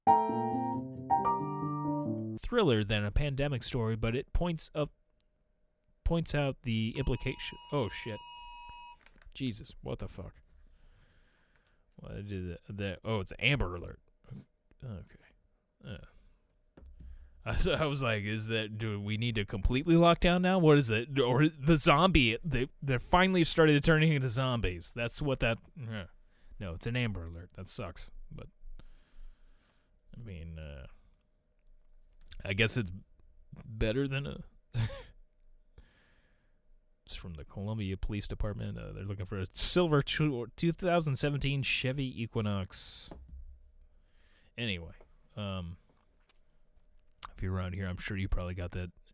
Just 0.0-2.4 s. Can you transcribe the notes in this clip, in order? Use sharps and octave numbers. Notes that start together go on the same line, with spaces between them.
A3 G5 A#5
A#2
C4
C3
C3
G5 A#5
G3
A#5 D6
D3
D3
D4
A2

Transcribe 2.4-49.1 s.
thriller than a pandemic story, but it points up points out the implication. Oh shit! Jesus, what the fuck? What did that? oh, it's Amber Alert. Okay. Uh. I was like, is that do we need to completely lock down now? What is it? Or the zombie? They they finally started turning into zombies. That's what that. yeah. No, it's an Amber Alert. That sucks. But I mean, uh, I guess it's better than a. it's from the Columbia Police Department. Uh, they're looking for a silver tw- 2017 Chevy Equinox. Anyway, um, if you're around here, I'm sure you probably got that